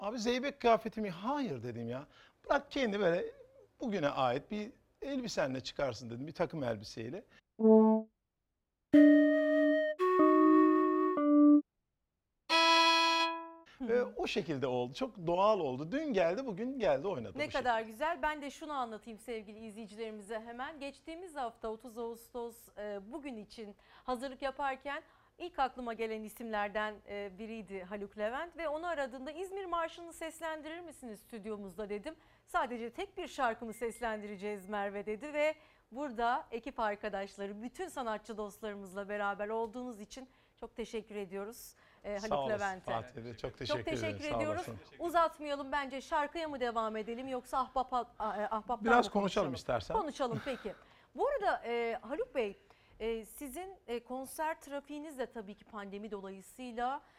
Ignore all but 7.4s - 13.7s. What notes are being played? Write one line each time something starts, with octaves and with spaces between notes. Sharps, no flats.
A3
D4 D#5
F#4
D#4
D4
E4 G#5